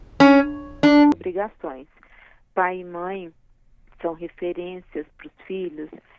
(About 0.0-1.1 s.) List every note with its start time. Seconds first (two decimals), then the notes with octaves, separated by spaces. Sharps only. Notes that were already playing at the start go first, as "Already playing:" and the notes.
0.20 C#4
0.83 D4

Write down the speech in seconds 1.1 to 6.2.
obrigações. Pai e mãe são referências para os filhos